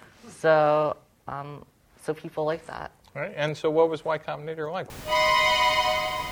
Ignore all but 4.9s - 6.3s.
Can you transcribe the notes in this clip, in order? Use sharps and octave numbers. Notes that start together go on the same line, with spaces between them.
D#5 F#5 B5 C6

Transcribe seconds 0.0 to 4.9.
So, um, so people like that. All right. And so, what was Y Combinator like?